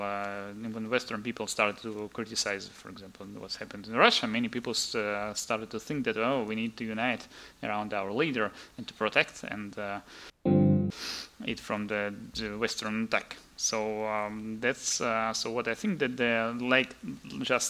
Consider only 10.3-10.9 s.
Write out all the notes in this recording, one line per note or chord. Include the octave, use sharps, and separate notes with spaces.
G2 D3 F3 C4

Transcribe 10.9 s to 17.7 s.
it from the, the Western attack. So um, that's uh, so what I think that the like just